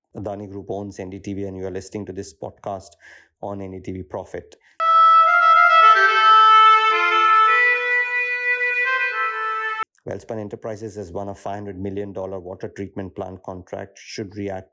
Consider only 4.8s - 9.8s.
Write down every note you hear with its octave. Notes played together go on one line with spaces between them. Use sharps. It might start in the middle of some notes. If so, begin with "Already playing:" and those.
Already playing: E5
F5
E5
F5
E5
A4
G4
A4
F4
A4
A4
B4
B4
B4
B4
B4
C5
B4
A4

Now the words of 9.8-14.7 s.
Welspun Enterprises has won a $500 million water treatment plant contract. Should react